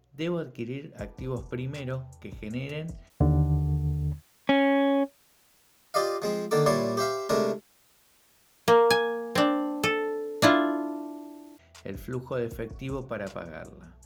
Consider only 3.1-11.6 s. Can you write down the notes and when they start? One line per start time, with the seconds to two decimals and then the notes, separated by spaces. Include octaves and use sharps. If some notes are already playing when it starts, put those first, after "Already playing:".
3.20 D#2 D3
4.49 C#4
5.94 F4 G4 D5 D#5 F5
6.22 F3 G#3 C4
6.51 D3 D#3 A#3 A4 D6
6.66 A#2 G3 E4 C#5 D5 C6
6.97 G4 C5 E5 F5
7.29 C3 G#3 A3 D4 E4 A#4
8.68 A#3
8.90 G#5
9.35 C4 D4
9.83 A4
10.42 D4 E4 F4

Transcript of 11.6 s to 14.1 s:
el flujo de efectivo para pagarla.